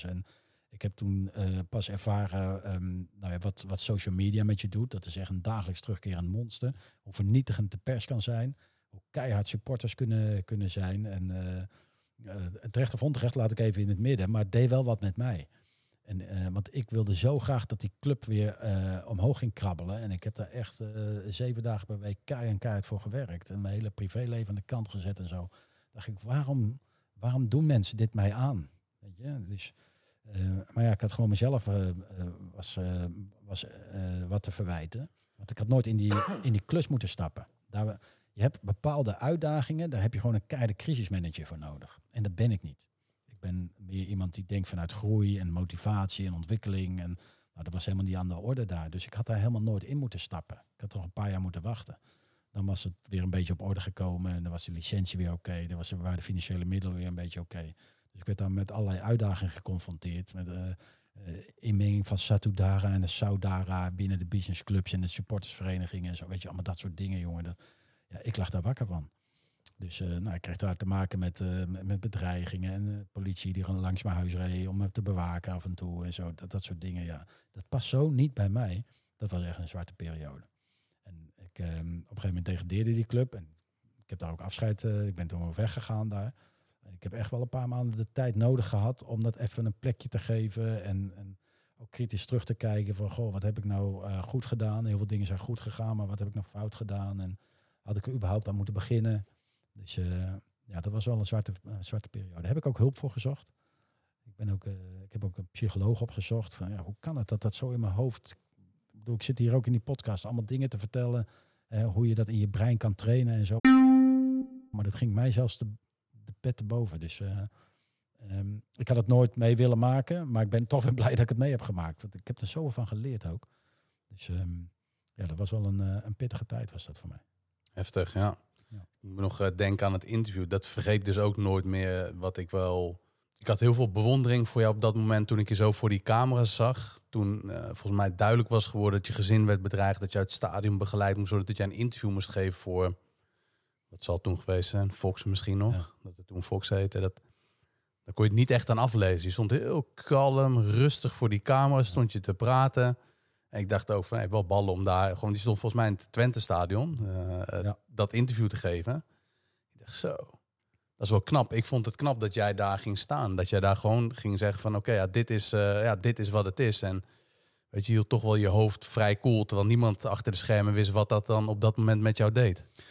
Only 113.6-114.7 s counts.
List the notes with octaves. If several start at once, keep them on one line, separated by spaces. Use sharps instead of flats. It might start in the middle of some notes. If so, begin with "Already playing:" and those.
C4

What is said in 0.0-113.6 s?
En ik heb toen eh, pas ervaren ehm, nou ja, wat, wat social media met je doet. Dat is echt een dagelijks terugkerend monster. Hoe vernietigend de pers kan zijn. Hoe keihard supporters kunnen, kunnen zijn. En eh eh, terecht of onterecht laat ik even in het midden. Maar deed wel wat met mij. En, want ik wilde zo graag dat die club weer omhoog ging krabbelen. En ik heb daar echt zeven dagen per week keihard keihard voor gewerkt. En mijn hele privéleven aan de kant gezet en zo. dacht ik, waarom, waarom doen mensen dit mij aan? Weet je? Dus, eh, maar ja, ik had gewoon mezelf eh, eh, was, was, wat te verwijten. Want ik had nooit in die, in die klus moeten stappen. Daar, je hebt bepaalde uitdagingen, daar heb je gewoon een keiharde crisismanager voor nodig. En dat ben ik niet. Ik ben meer iemand die denkt vanuit groei en motivatie en ontwikkeling. En nou, dat was helemaal niet aan de orde daar. Dus ik had daar helemaal nooit in moeten stappen. Ik had toch een paar jaar moeten wachten. Dan was het weer een beetje op orde gekomen. En dan was de licentie weer oké. Dan was er- waren de financiële middelen weer een beetje oké. Dus ik werd dan met allerlei uitdagingen geconfronteerd. Met eh, eh, inmenging van Satudara en de Saudara binnen de businessclubs en de supportersverenigingen en zo. Weet je, allemaal dat soort dingen, jongen. Dat, ja, ik lag daar wakker van. Dus uh, nou, ik kreeg daar te maken met, uh, met, bedreigingen en uh, politie die langs mijn huis reed om me te bewaken af en toe en zo. Dat, dat soort dingen, ja. Dat past zo niet bij mij. Dat was echt een zwarte periode. En ik, ehm, op een gegeven moment degradeerde die club en ik heb daar ook afscheid, ik ben toen weggegaan daar. Ik heb echt wel een paar maanden de tijd nodig gehad om dat even een plekje te geven en, en ook kritisch terug te kijken van, goh, wat heb ik nou goed gedaan? Heel veel dingen zijn goed gegaan, maar wat heb ik nou fout gedaan? En had ik er überhaupt aan moeten beginnen? Dus uh, ja, dat was wel een zwarte, uh, zwarte periode. Daar heb ik ook hulp voor gezocht. Ik, ben ook, ik heb ook een psycholoog opgezocht. Van, ja, hoe kan het dat dat zo in mijn hoofd... Ik zit hier ook in die podcast allemaal dingen te vertellen. hoe je dat in je brein kan trainen en zo.